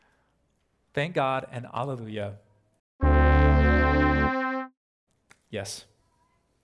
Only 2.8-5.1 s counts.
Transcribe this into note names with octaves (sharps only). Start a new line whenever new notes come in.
D2 C4